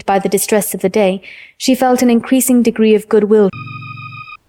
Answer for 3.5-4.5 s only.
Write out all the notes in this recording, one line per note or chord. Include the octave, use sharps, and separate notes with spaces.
A2 C3 D#3 D#6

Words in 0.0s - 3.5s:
by the distress of the day, she felt an increasing degree of goodwill